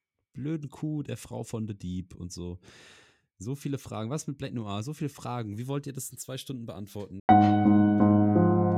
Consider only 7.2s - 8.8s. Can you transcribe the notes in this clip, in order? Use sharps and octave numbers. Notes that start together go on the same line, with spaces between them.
G#2 F#5
G#2
G#2
F3